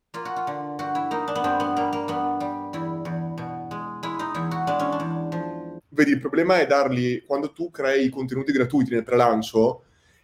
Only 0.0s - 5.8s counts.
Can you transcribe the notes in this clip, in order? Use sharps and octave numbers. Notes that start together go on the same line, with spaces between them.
A#3 F4
F#4
F4
D3
G2 F#4
E4
A#3 D#4
D4
B3
G2 C4
B3
G3 A#3
A#3
G2 B3
G3
E2 E4
E2
B2
G#3
G#3 E4
D#4
E2 E4
F#4
G#3 D4
C#4
D4
E2
F3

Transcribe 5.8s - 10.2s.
Vedi, il problema è darli, quando tu crei contenuti gratuiti nel prelancio,